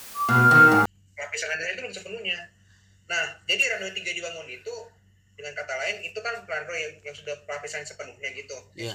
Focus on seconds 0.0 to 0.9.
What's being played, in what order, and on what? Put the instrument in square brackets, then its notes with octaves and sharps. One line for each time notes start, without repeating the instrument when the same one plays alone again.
[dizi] D6
[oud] B2 [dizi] F6
[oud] D#3
G#2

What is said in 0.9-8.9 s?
Pelapisan landasan itu belum sepenuhnya. Nah, jadi runway 3 dibangun itu dengan kata lain itu kan runway yang, yang sudah pelapisan sepenuhnya gitu. Yeah.